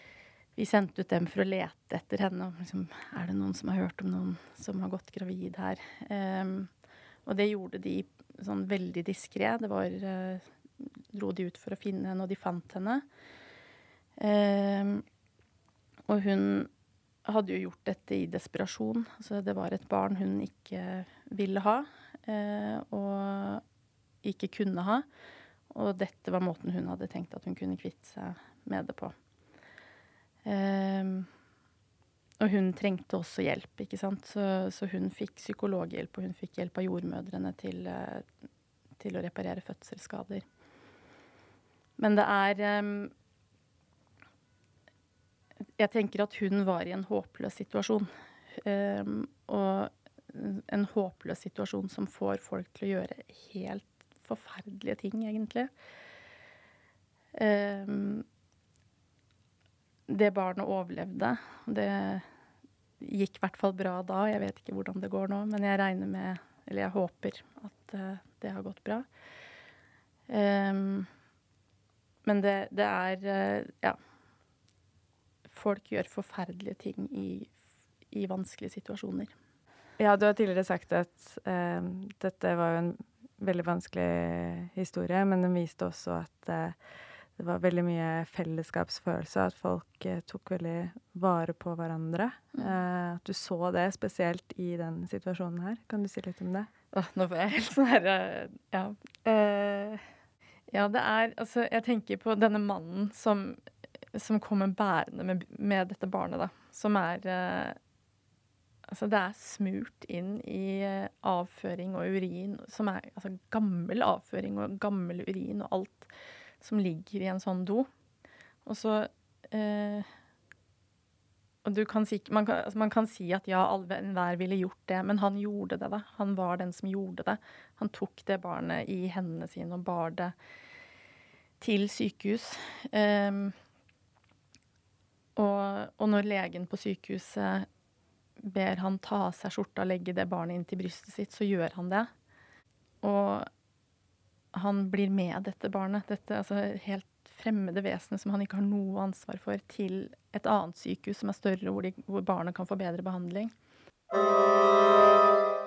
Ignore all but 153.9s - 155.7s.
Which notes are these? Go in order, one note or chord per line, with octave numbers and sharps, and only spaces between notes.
G3 G#3 C5 D#5 E5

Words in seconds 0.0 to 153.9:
vi sendte ut dem for å lete etter henne. Liksom, er det noen som har hørt om noen som har gått gravid her? Um, og det gjorde de sånn veldig diskré. Det var uh, Dro de ut for å finne henne, og de fant henne. Um, og hun hadde jo gjort dette i desperasjon. Altså, det var et barn hun ikke ville ha. Uh, og ikke kunne ha. Og dette var måten hun hadde tenkt at hun kunne kvitte seg med det på. Um, og hun trengte også hjelp, ikke sant. Så, så, hun fikk psykologhjelp, og hun fikk hjelp av jordmødrene til, eh, til å reparere fødselsskader. Men det er um, Jeg tenker at hun var i en håpløs situasjon. Um, og en håpløs situasjon som får folk til å gjøre helt forferdelige ting, egentlig. Um, det barnet overlevde. Det gikk i hvert fall bra da. Jeg vet ikke hvordan det går nå, men jeg regner med, eller jeg håper, at uh, det har gått bra. Um, men det, det er uh, Ja. Folk gjør forferdelige ting i, i vanskelige situasjoner. Ja, du har tidligere sagt at eh, dette var jo en veldig vanskelig historie, men den viste også at eh, det var veldig mye fellesskapsfølelse, at folk eh, tok veldig vare på hverandre. Eh, at du så det spesielt i den situasjonen her. Kan du si litt om det? Åh, nå får jeg helt sånn herre eh, Ja. Ja, det er Altså, jeg tenker på denne mannen som, som kommer bærende med, med dette barnet, da. Som er eh, Altså, det er smurt inn i eh, avføring og urin, som er altså gammel avføring og gammel urin og alt som ligger i en sånn do. Og så eh, kan si man kan, altså man kan si at ja, enhver ville gjort det, men han gjorde det, da. Han var den som gjorde det. Han tok det barnet i hendene sine og bar det til sykehus. Um, og, og når legen på sykehuset ber han ta av seg skjorta og legge det barnet inn til brystet sitt, så gjør han det. Og han blir med dette barnet, dette altså helt fremmede vesenet som han ikke har noe ansvar for, til et annet sykehus som er større, hvor, de, hvor barna kan få bedre behandling.